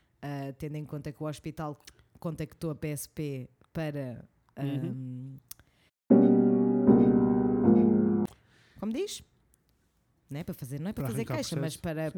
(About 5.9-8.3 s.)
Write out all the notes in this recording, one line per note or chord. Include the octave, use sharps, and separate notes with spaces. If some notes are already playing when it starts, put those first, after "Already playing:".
B2 G3 A#3 C#4
C#2 B2 G3 A#3
G#2 F3 A#3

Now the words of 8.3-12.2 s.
Como diz? Não é para fazer, não é para, Para fazer queixa, mas para, Sim.